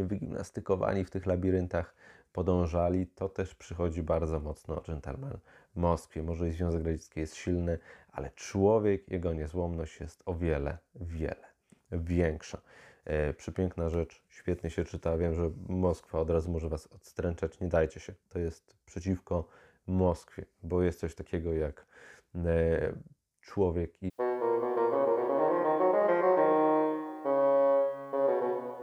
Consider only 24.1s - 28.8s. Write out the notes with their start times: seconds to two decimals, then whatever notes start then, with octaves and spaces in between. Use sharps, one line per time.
24.19 B2
24.41 A#2
24.62 B2
24.77 A#2
24.92 C#3
25.06 A#2
25.17 B2
25.29 C#3
25.39 D#3
25.50 F3
25.64 D#3
25.79 F#3
25.93 G#3
26.08 F3
26.22 F#3
26.37 D#3
27.25 C#3
28.13 C#3
28.28 B2
28.41 B2